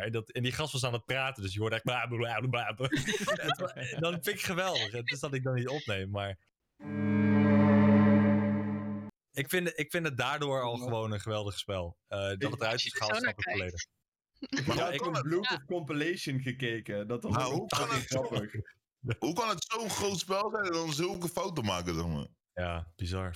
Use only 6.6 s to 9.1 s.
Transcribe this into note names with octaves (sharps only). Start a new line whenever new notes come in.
G#2 D3